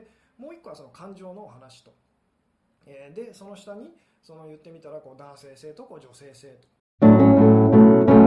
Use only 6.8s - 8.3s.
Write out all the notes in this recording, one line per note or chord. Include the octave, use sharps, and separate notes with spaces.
A2 F#3 A3 D4
C#4
A2 F#3 A3
B2 F#3 A3
B2 F#3 A3 C#4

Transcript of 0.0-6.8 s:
でもう一個はその感情のお話と、えー、でその下にその言ってみたらこう男性性とこう女性性